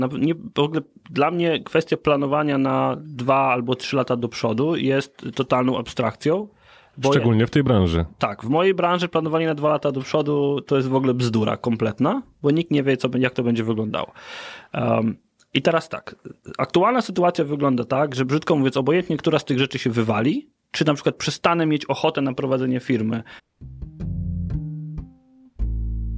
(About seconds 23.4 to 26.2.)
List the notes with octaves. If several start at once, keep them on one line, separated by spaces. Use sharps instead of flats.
C2
D#3
G1 F2
D#3 D4
C4
A1 D#4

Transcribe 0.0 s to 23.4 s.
Na, nie, w ogóle dla mnie kwestia planowania na 2 albo 3 lata do przodu jest totalną abstrakcją. Szczególnie w tej branży. tak, w mojej branży planowanie na dwa lata do przodu to jest w ogóle bzdura kompletna, bo nikt nie wie, co, jak to będzie wyglądało. Um, I teraz tak, aktualna sytuacja wygląda tak, że brzydko mówiąc, obojętnie, która z tych rzeczy się wywali, czy na przykład przestanę mieć ochotę na prowadzenie firmy,